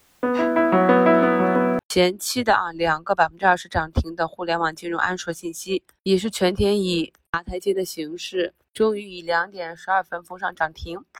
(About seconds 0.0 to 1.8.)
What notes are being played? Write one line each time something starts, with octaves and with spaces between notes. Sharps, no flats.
B3
E4
E4
F#3
B3
E4
B3
F#3
B3